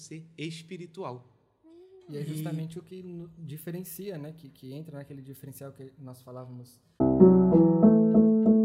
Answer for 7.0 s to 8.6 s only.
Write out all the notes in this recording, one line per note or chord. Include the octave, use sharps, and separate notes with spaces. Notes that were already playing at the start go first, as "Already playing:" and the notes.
Already playing: C2
F#3
E3
A3
A3
A3